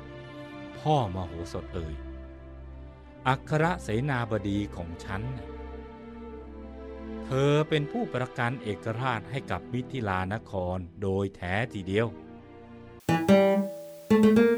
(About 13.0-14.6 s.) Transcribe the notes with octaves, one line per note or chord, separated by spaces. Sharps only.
E3
G3
A3
A3
A#3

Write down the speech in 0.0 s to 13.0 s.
พ่อมโหสถเอ่ยอัครเสนาบดีของฉันเธอเป็นผู้ประกันเอกราชให้กับมิถิลานครโดยแท้ทีเดียว